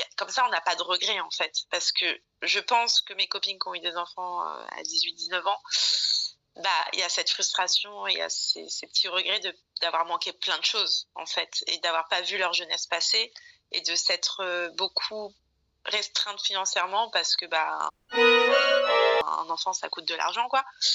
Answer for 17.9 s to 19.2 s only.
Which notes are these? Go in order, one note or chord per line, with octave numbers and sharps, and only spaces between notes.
B3 A#4 B4 D#6 F#6 A#6
C5 C#5 D#5 F6 F#6
G#4 A#4 C5 D5 E5 E6